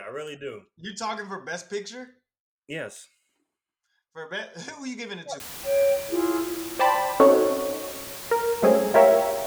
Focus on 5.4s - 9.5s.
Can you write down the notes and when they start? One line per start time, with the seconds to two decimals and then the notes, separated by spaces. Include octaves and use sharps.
5.64 C#5 G5
6.09 E4 F4 G#4
6.79 C5 D5 G5 A5 B5
7.20 C4 C#4 D#4 F#4 A4 C#5
8.31 A#4
8.62 F#3 G#3 A3 C4 C#4 G#4
8.94 E4 F4 G4 A#4 C#5 E5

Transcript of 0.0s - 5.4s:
I really do. you talking for best picture Yes. For best, who are you giving it to?